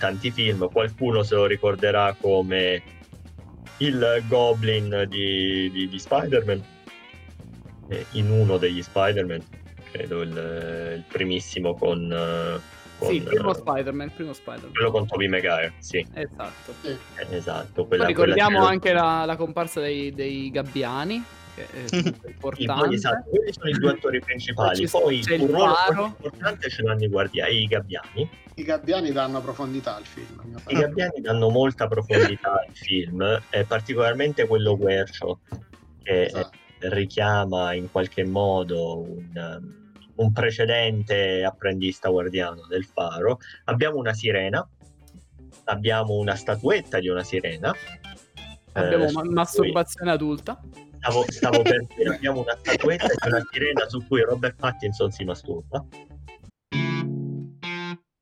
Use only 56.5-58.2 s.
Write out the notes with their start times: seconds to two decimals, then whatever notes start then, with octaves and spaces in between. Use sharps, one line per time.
56.73 C#3 E3 F3 A3
57.63 F3